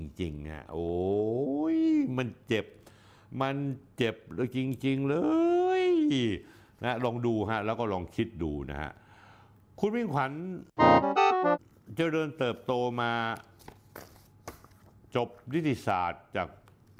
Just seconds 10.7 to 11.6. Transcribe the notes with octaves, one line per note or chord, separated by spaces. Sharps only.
F2 A#2 C#3 D#4 A#5 C6
G3 C#4
G4 A4 F#5 D#6 E6 F#6
F#4
F3 D4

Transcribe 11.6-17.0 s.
เจริญเติบโตมาจบนิติศาสตร์จาก